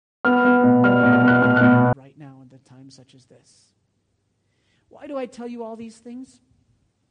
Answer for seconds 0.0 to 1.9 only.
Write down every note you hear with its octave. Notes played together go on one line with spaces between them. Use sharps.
B3 F6
B3
B2
G3 F6
B2
F6
B3 F#6
B2 F6
B2 F#6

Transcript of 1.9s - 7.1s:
right now in a time such as this. Why do I tell you all these things?